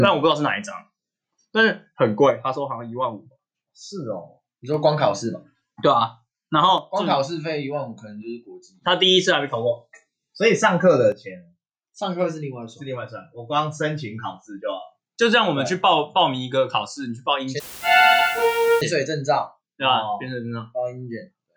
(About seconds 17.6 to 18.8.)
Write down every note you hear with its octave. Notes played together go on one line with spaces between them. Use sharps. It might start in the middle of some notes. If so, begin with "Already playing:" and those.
F5 F#5 A5
A#4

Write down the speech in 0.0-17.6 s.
但我不知道是哪一张，但是很贵，他说好像一万五。是哦，你说光考试嘛，对啊，然后光考试费一万五，可能就是国际。他第一次还没考过，所以上课的钱？上课是另外算是说，另外算，我光申请考试就要就这样我们去报报名一个考试，你去报英检。